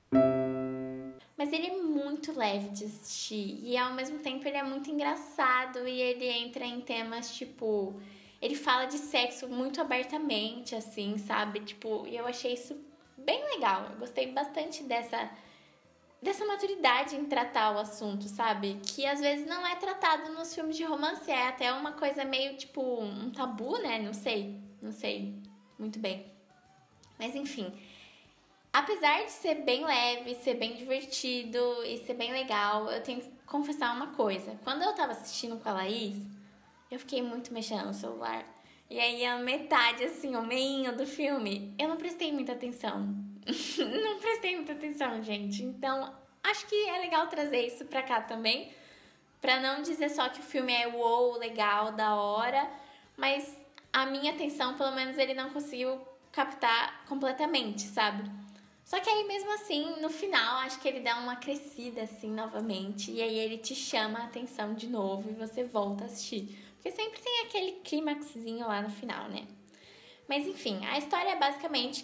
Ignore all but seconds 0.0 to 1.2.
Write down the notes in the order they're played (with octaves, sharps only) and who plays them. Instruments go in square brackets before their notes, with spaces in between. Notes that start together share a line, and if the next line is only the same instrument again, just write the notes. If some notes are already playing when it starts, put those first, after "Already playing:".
[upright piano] C3 E5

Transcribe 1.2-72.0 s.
Mas ele é muito leve de assistir. E ao mesmo tempo ele é muito engraçado e ele entra em temas tipo. Ele fala de sexo muito abertamente, assim, sabe? Tipo, e eu achei isso bem legal. Eu gostei bastante dessa dessa maturidade em tratar o assunto, sabe? Que às vezes não é tratado nos filmes de romance, é até uma coisa meio tipo um tabu, né? Não sei, não sei muito bem. Mas enfim, apesar de ser bem leve, ser bem divertido e ser bem legal, eu tenho que confessar uma coisa. Quando eu tava assistindo com a Laís, eu fiquei muito mexendo no celular. E aí a metade, assim, o meinho do filme, eu não prestei muita atenção. não prestei muita atenção, gente. Então, acho que é legal trazer isso pra cá também. Pra não dizer só que o filme é uou, legal, da hora, mas a minha atenção, pelo menos, ele não conseguiu captar completamente, sabe? Só que aí mesmo assim, no final, acho que ele dá uma crescida assim novamente e aí ele te chama a atenção de novo e você volta a assistir. Porque sempre tem aquele clímaxzinho lá no final, né? Mas enfim, a história é basicamente